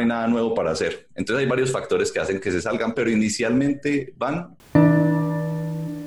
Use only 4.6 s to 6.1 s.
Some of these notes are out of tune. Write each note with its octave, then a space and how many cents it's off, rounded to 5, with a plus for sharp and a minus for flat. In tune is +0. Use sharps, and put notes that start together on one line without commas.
E3 -45 D4 +5